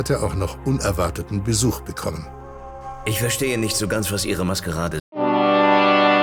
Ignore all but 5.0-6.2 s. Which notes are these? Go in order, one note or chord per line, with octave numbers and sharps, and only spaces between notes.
B2 G3 D4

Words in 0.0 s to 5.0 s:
hat er auch noch unerwarteten Besuch bekommen. Ich verstehe nicht so ganz, was Ihre Maskerade